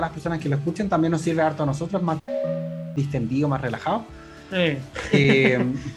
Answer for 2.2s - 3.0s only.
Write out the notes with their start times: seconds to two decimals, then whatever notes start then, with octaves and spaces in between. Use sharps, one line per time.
2.28 B3 C#5 D#5
2.44 E3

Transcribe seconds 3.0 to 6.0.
distendido, más relajado. Eh,